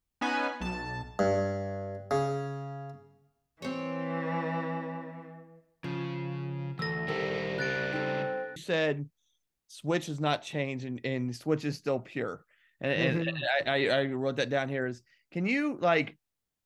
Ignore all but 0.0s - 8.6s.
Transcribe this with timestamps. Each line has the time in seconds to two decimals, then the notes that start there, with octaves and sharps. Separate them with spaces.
0.21 B3 C#4 D#4 B4 G#5
0.61 B1 A5
1.19 G2
2.11 C#3
3.62 E3 C4 C#5
5.84 C#3 F3
6.79 D2 E3 A4 E6 A#6
7.08 C2 D#3 G3 A4 A#4 G5
7.59 C#3 G3 G4 F#6 A6 D7
7.93 C4 D#4 A4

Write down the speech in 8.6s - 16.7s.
said switch has not changed and, and switch is still pure. And, mm-hmm. and I, I wrote that down here is can you like